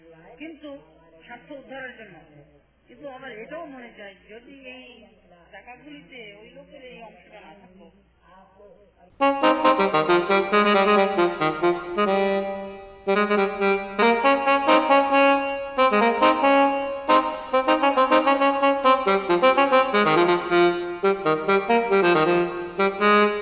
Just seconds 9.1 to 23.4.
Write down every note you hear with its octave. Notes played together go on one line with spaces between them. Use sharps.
C#4
C4 D#4
C4 D#4
G3
D#3
F3
G3
G#3
G#3
G3
G#3
G3
F3
D#3
F3
G#3
G3
G3
G#3
G#3
G3
G3
G#3
A#3
C#4
C#4
C4 D#4
C#4
C#4
C4
G#3
A#3
C4 D#4
C#4
C4 D#4
C4
C4 D#4
C#4
C4
C4 D#4
C#4
C#4
C#4
C4
G3
F3
C4
C#4
C4
G#3
D#3
F3
F3
F3
G3
D#3
G3
A#3
G3
F3
D#3
F3
G3
G#3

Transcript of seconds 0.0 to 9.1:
কিন্তু স্বার্থ উদ্ধারের জন্য। কিন্তু আবার এটাও মনে চায়, যদি এই টাকাগুলিতে ওই লোকের এই অংশটা না থাকতো